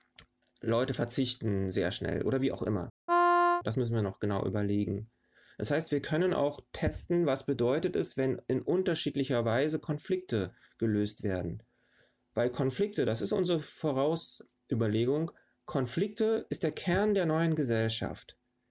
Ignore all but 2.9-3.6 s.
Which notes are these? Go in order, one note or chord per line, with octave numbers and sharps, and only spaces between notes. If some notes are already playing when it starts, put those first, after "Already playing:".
F4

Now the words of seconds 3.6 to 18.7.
Das müssen wir noch genau überlegen. Das heißt, wir können auch testen, was bedeutet es, wenn in unterschiedlicher Weise Konflikte gelöst werden. Weil Konflikte, das ist unsere Vorausüberlegung, Konflikte ist der Kern der neuen Gesellschaft.